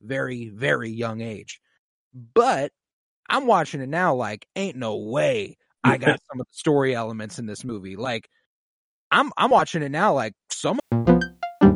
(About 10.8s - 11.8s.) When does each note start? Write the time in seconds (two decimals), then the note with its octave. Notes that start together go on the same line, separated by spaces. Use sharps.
10.92 A#2
11.05 C2 F3 B3
11.21 G6
11.43 F5
11.61 D#2 G#2 G3 D4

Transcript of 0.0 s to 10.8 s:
very very young age, but I'm watching it now like ain't no way I got some of the story elements in this movie. Like I'm I'm watching it now like some